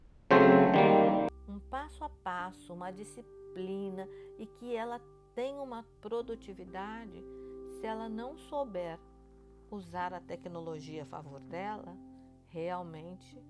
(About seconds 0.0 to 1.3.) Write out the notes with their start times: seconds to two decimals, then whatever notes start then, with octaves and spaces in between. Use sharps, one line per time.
0.31 C#3 F#3 A3 C4 C5
0.74 D#3 G3 A#3